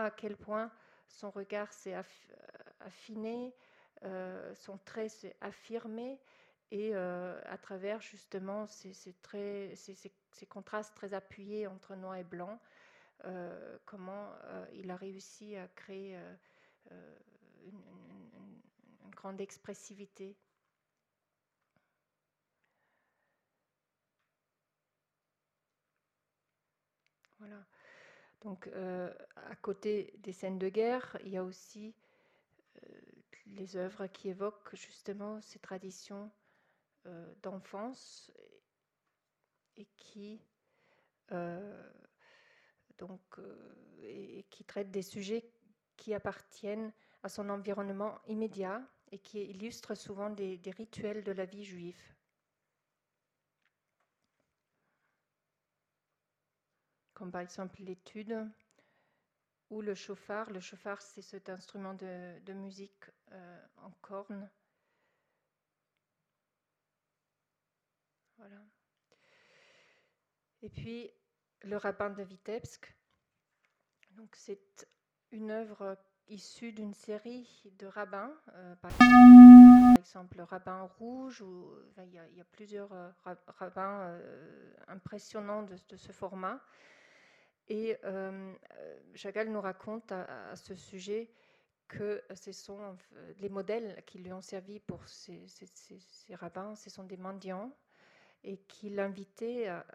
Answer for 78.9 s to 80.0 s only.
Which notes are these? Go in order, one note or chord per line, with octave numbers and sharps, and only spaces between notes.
B3